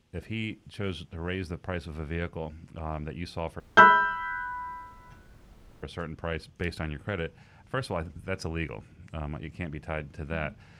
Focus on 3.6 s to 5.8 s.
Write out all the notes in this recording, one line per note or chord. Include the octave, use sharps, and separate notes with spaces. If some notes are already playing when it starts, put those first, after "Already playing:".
B5 E6 F#6 G6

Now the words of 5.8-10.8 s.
a certain price based on your credit, first of all, that's illegal. Um, you can't be tied to that.